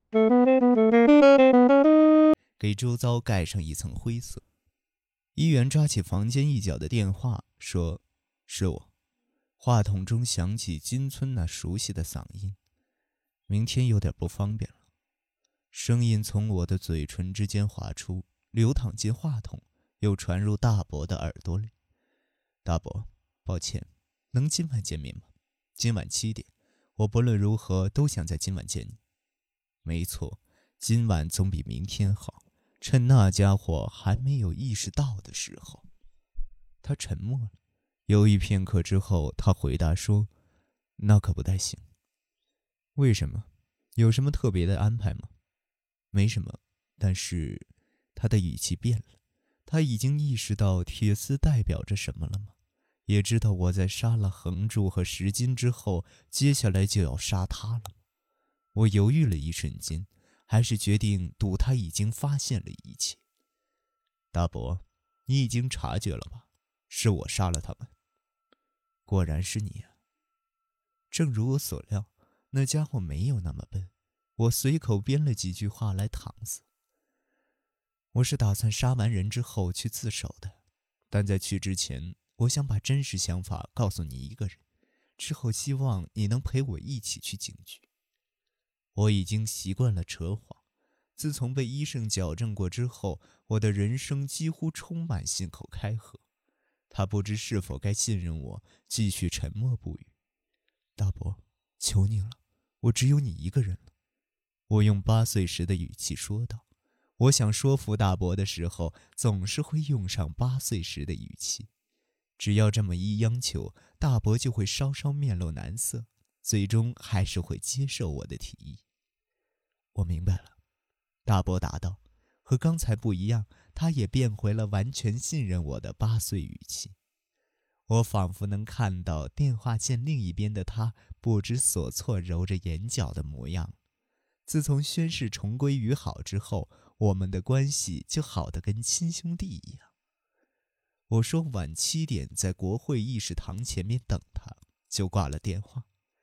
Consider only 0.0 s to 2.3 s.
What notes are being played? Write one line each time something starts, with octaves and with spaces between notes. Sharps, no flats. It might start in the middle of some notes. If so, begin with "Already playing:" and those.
A3
B3
C4
B3
A3
A#3
D4
C#4
C4
B3
C#4
D#4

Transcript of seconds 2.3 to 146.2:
给周遭盖上一层灰色。议员抓起房间一角的电话，说：“是我。”话筒中响起金村那熟悉的嗓音：“明天有点不方便了。”声音从我的嘴唇之间滑出，流淌进话筒，又传入大伯的耳朵里。大伯，抱歉，能今晚见面吗？今晚七点，我不论如何都想在今晚见你。没错，今晚总比明天好。趁那家伙还没有意识到的时候。他沉默了，犹豫片刻之后，他回答说：“那可不太行。为什么？有什么特别的安排吗？”“没什么。”但是，他的语气变了。他已经意识到铁丝代表着什么了吗？也知道我在杀了横柱和石金之后，接下来就要杀他了。我犹豫了一瞬间，还是决定赌他已经发现了一切。大伯，你已经察觉了吧？是我杀了他们。果然是你啊！正如我所料，那家伙没有那么笨。我随口编了几句话来搪塞。我是打算杀完人之后去自首的，但在去之前。我想把真实想法告诉你一个人，之后希望你能陪我一起去警局。我已经习惯了扯谎，自从被医生矫正过之后，我的人生几乎充满信口开河。他不知是否该信任我，继续沉默不语。大伯，求你了，我只有你一个人了。我用八岁时的语气说道。我想说服大伯的时候，总是会用上八岁时的语气。只要这么一央求，大伯就会稍稍面露难色，最终还是会接受我的提议。我明白了，大伯答道，和刚才不一样，他也变回了完全信任我的八岁语气。我仿佛能看到电话线另一边的他不知所措、揉着眼角的模样。自从宣誓重归于好之后，我们的关系就好得跟亲兄弟一样。我说晚七点在国会议事堂前面等他，就挂了电话。